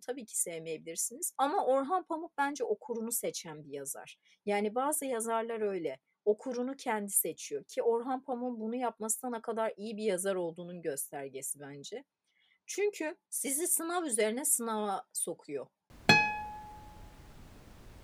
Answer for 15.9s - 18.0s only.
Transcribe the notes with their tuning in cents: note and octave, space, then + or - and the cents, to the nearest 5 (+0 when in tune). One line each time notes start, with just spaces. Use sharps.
G#5 +30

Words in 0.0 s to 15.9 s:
Tabii ki sevmeyebilirsiniz. Ama Orhan Pamuk bence okurunu seçen bir yazar. Yani bazı yazarlar öyle okurunu kendi seçiyor. Ki Orhan Pamuk'un bunu yapmasına ne kadar iyi bir yazar olduğunun göstergesi bence. Çünkü sizi sınav üzerine sınava sokuyor.